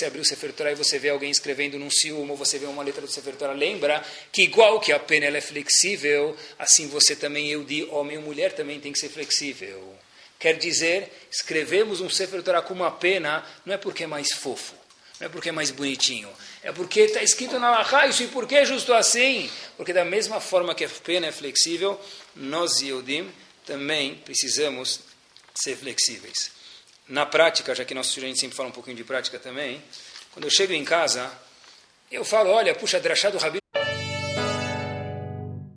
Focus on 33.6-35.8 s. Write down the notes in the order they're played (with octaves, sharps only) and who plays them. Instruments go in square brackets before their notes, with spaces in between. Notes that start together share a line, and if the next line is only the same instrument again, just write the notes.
[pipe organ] G2 B2 D3 [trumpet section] A4 [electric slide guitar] D5
[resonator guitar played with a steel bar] G#3 B3